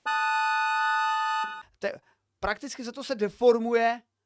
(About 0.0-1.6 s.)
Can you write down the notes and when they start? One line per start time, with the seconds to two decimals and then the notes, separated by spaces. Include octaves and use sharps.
0.06 A5 D#6 F#6